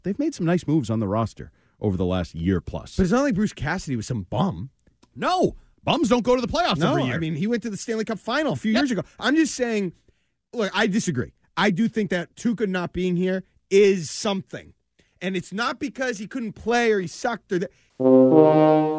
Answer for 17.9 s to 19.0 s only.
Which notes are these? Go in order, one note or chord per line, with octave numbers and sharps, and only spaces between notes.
C3
D#3